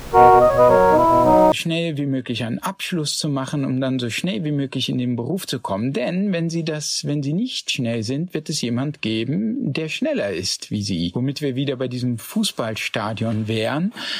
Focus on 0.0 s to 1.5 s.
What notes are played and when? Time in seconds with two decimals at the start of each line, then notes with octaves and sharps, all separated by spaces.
0.13 B2 F#4 A#4
0.32 B2
0.41 D#5
0.49 B2 C#5
0.57 B4 D#5
0.69 F#3 A#4 C#5
0.88 B2 D#4
0.98 E4
1.07 B2
1.25 F#3 D#4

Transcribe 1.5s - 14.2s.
schnell wie möglich einen Abschluss zu machen, um dann so schnell wie möglich in den Beruf zu kommen. Denn wenn sie das, wenn sie nicht schnell sind, wird es jemand geben, der schneller ist wie sie. Womit wir wieder bei diesem Fußballstadion wären,